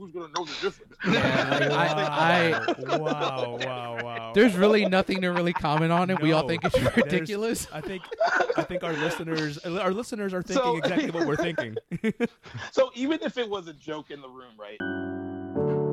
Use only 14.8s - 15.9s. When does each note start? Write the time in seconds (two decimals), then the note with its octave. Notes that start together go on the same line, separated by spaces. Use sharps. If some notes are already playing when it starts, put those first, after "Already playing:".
Already playing: G2 F#3 C#4 E4 F#6 G6
15.55 D3 F#3 A3 D4